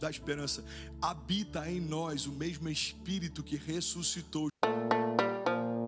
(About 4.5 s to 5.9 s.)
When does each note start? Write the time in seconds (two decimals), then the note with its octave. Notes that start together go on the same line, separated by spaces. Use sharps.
4.63 A#2 A3
4.91 A3
5.19 G3
5.46 A#2 F3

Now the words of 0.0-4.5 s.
dá esperança. Habita em nós o mesmo Espírito que ressuscitou